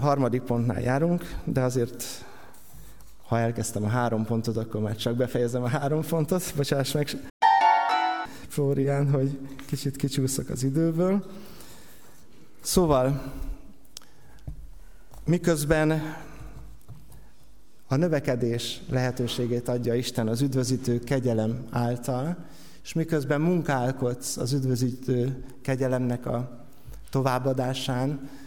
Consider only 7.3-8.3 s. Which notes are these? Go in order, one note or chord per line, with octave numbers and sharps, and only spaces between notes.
G5 A5 A#5
F#4 C#5 F5 A5
E4 F#5 E6